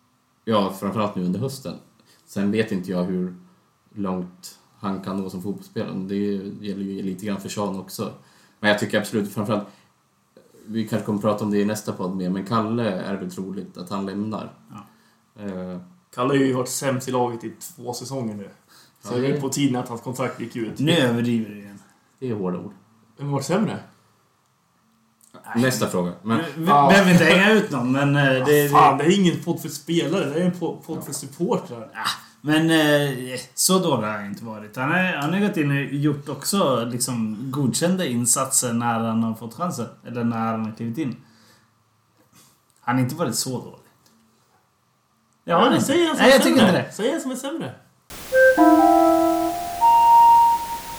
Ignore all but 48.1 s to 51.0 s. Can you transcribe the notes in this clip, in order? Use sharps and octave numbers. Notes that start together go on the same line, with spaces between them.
C5
D#4 E4 F5 B5
F5 G5
A#5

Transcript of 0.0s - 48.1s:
ja, framförallt nu under hösten. Sen vet inte jag hur långt han kan nå som fotbollsspelare. Det gäller ju lite grann för Sean också. Men jag tycker absolut framförallt vi kanske kommer att prata om det i nästa podd mer, men Kalle är väl troligt att han lämnar. Ja. Eh, Kalle har ju varit sämst i laget i två säsonger nu. Så Ja, det är det- på tiden att hans kontrakt gick ut. Nu överdriver du igen. Det är hårda ord. Vem har varit sämre? Nästa fråga. Men, Vi Ja. behöver inte hänga ut någon, men... eh, Det, det, Fan, det är ingen podd för spelare. Det är en podd för supportrar. men eh, så dålig har han inte varit. Han har, han har gått in och gjort också liksom godkända insatser när han har fått chansen. Eller när han har klivit in. Han har inte varit så dålig. Ja, Ja, han men inte. säg en som Nej, är jag tycker sämre. inte det. Säg en som är sämre.